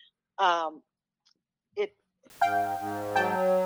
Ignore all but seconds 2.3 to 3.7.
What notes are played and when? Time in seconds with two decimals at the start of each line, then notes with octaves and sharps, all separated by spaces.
2.41 G#2 F5 G5
2.79 G#2
3.16 F#3 G5 A5